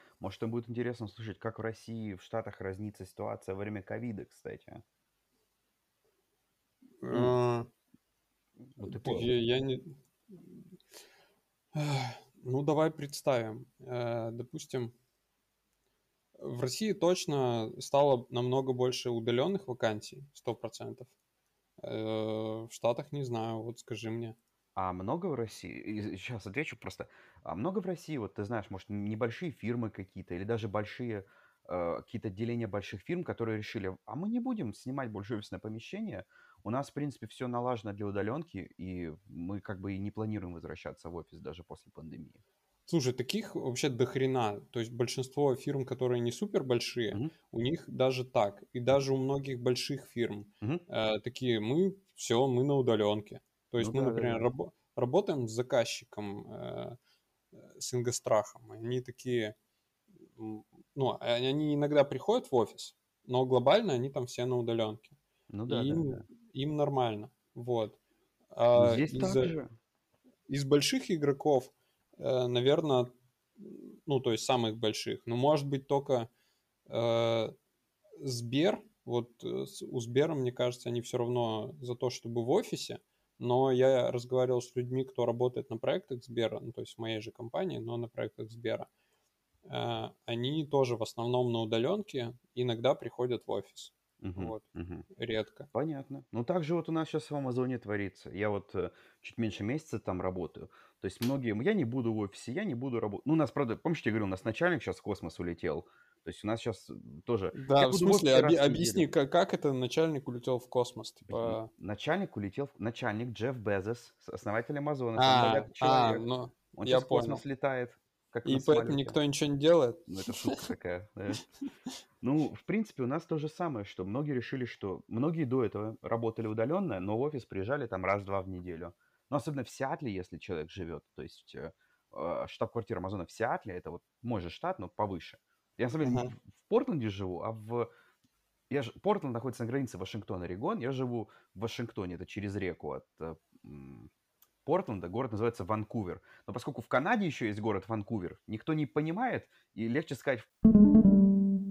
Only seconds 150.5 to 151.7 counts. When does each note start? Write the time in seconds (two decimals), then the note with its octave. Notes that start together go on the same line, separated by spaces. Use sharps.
150.65 A3
150.75 G#3
150.85 D4
150.94 A3
151.04 G3